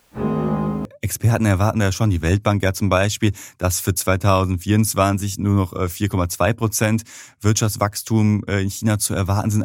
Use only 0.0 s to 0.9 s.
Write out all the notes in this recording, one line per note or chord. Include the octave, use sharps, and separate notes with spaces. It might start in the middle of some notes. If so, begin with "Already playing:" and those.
G#1 D2 G#3 C4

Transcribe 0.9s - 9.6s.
Experten erwarten ja schon, die Weltbank ja zum Beispiel, dass für 2024 nur noch 4,2 Prozent Wirtschaftswachstum in China zu erwarten sind.